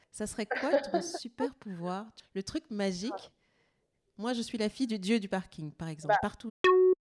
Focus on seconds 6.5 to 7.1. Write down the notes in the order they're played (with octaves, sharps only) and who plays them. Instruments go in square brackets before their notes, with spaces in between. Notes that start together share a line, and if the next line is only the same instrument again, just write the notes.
[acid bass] F#4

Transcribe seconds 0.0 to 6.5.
Ça serait quoi ton super pouvoir? Le truc magique? Moi, je suis la fille du dieu du parking, par exemple. Bah. Partout